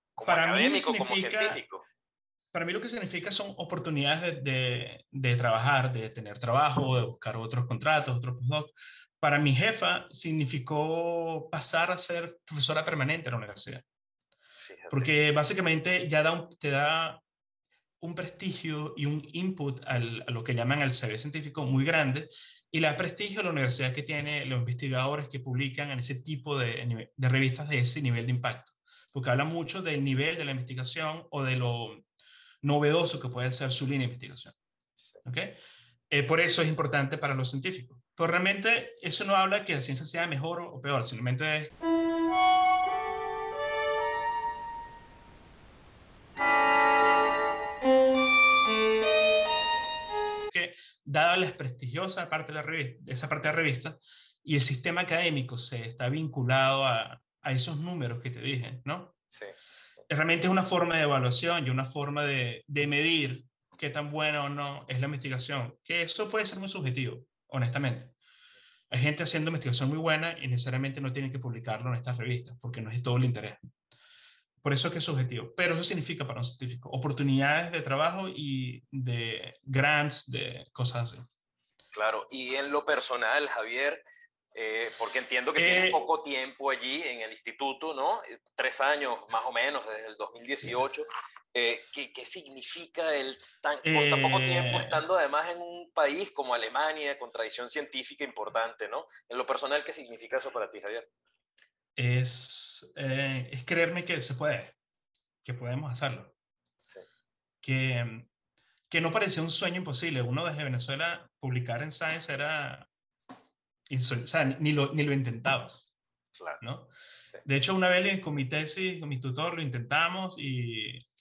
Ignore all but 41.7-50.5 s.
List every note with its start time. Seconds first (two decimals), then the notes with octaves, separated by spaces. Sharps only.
41.82 E4
42.30 F#5 C#6
42.86 G4 A4
43.54 A4 D5
44.00 A#5
46.39 C#4 E4 A4 D5 G5 A#5 B6
47.82 C4
48.16 D6
48.67 A3
49.04 D#5
49.47 A#5
50.10 G#4